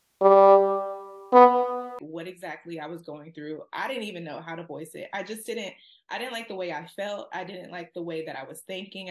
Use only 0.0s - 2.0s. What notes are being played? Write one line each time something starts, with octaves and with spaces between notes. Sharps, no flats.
G3
B3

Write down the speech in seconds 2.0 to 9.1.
what exactly I was going through. I didn't even know how to voice it. I just didn't. I didn't like the way I felt. I didn't like the way that I was thinking.